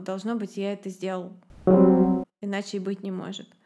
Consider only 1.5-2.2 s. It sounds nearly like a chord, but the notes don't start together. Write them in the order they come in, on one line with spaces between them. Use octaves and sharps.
F#3 G3 C4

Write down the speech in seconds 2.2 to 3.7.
иначе и быть не может.